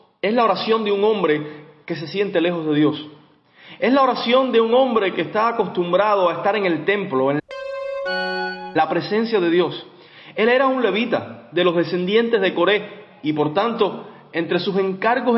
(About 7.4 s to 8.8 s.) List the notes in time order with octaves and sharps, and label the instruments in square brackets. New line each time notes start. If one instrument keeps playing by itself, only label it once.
[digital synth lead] C5 [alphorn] C#5
[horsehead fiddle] F#3 G#5 [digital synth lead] F#4 [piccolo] F#6